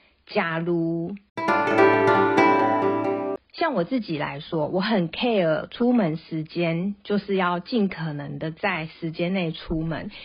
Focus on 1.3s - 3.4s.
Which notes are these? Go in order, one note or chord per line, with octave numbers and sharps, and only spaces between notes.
E4
A2 D4 F4
A2 A4
E4 G4
G3
D4 F4
G3
A2 C4 E4
A2
G3
G3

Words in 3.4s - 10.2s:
像我自己来说，我很 care 出门时间，就是要尽可能的在时间内出门。